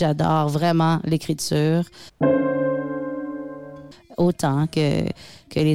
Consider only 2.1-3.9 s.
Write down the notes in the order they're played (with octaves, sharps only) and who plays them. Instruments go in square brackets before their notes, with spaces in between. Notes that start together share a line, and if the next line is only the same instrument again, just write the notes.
[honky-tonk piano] D3 C#4 C5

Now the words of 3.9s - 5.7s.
autant que, que les